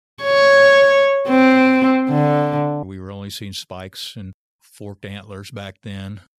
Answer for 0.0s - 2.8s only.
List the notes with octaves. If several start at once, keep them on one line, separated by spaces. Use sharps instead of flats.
C#5
C4
D3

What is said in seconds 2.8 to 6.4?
We were only seeing spikes and forked antlers back then,